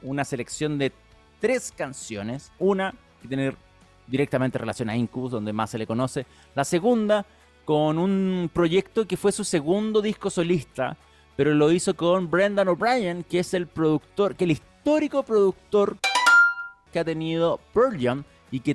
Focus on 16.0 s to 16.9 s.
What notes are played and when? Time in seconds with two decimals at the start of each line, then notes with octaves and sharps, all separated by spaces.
16.04 G5
16.15 B5
16.26 F6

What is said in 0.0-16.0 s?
una selección de tres canciones. Una que tiene directamente relación a Incubus, donde más se le conoce. La segunda con un proyecto que fue su segundo disco solista, pero lo hizo con Brendan O'Brien, que es el productor, que el histórico productor